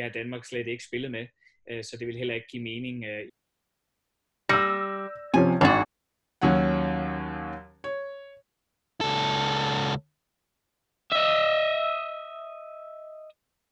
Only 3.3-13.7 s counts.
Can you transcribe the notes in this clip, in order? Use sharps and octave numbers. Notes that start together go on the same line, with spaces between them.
G3 E6 A#6
C3 F3 C#4 G#5
G#1 G#2 D4 F#4
D#2 F#3 C#4 C#5 F#5
C#5
C#2 A4
D#5 E5